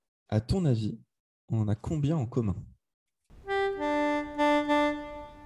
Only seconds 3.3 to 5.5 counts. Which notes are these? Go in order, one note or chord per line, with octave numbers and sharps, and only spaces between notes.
G4
D4
D4
D4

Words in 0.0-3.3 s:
à ton avis, on en a combien en commun?